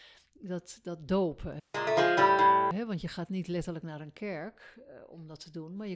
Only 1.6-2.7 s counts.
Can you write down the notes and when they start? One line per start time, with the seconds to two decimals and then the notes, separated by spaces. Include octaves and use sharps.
1.74 A#2 G#3
1.87 A3
1.97 F3 G#3
2.17 A2 G3
2.39 A2